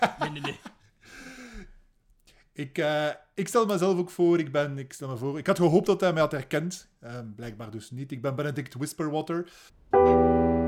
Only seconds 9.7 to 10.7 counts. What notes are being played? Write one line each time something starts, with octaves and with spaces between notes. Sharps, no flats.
E2 G4 B4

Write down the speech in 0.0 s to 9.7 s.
nee, nee, nee. Ik, eh, ik stel mezelf ook voor, ik ben, ik stel me voor, ik had gehoopt dat hij mij had herkend, Ehm, blijkbaar dus niet. Ik ben Benedict Whisperwater,